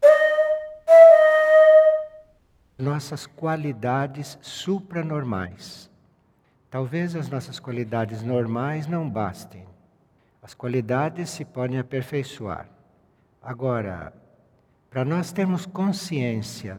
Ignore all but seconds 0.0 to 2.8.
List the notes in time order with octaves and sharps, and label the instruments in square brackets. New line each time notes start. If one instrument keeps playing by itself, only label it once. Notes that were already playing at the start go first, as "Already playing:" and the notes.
[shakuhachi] D5
D#5
E5
D#5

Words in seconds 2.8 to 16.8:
nossas qualidades supranormais. Talvez as nossas qualidades normais não bastem. As qualidades se podem aperfeiçoar. Agora, para nós termos consciência